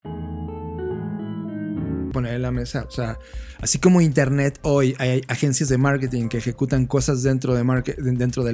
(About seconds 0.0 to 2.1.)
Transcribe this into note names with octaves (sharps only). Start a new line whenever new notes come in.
E2 D#3 A3 G#4
A4
F#4
A2 E3 G#3 G#4
E4
D#4
E2 D#3 F#3 A3 C#4